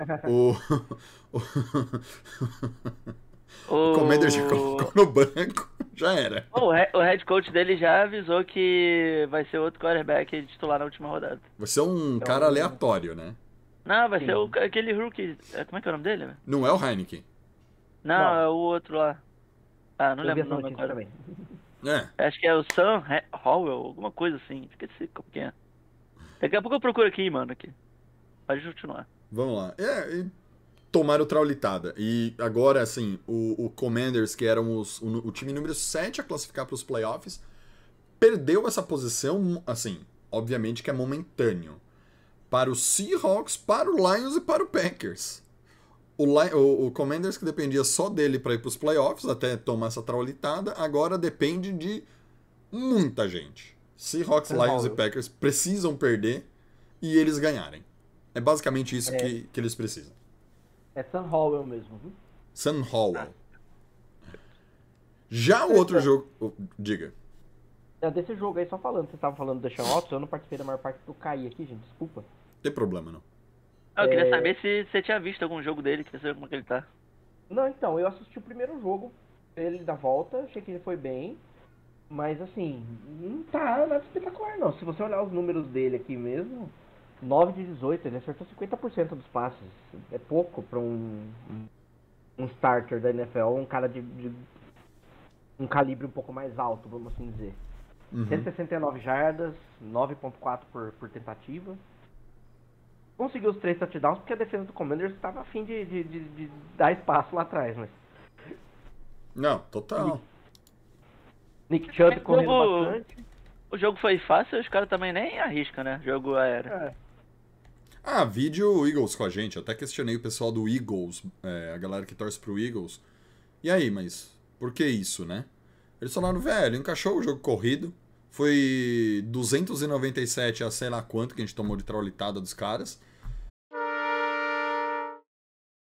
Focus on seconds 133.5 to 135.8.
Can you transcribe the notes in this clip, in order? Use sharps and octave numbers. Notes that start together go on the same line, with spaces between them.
D4 A4 A#4